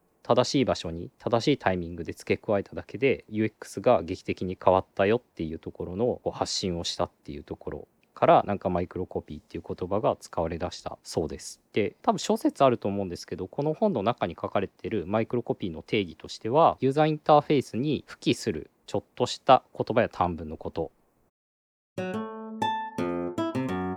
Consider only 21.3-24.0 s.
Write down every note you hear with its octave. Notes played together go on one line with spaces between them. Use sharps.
F#3
A3
A5
F2
E4
C3
F#2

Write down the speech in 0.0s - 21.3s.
正しい場所に正しいタイミングで付け加えただけで UX が劇的に変わったよっていうところの発信をしたっていうところからなんかマイクロコピーっていう言葉が使われだしたそうです。で多分諸説あると思うんですけどこの本の中に書かれているマイクロコピーの定義としてはユーザーインターフェースに付記するちょっとした言葉や短文のこと。